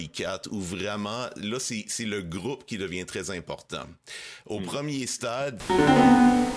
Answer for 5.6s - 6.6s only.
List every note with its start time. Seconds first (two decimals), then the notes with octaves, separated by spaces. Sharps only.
5.69 F#3
5.78 D3
5.87 C4
5.96 B3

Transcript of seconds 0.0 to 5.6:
et 4 où vraiment, là, c'est le groupe qui devient très important. Au mm. premier stade,